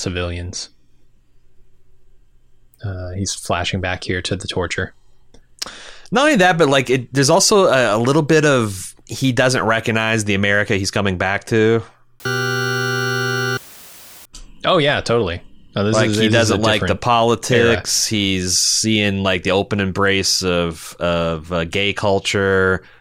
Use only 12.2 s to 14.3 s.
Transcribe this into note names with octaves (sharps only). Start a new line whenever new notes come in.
B2 G4 F6 F#6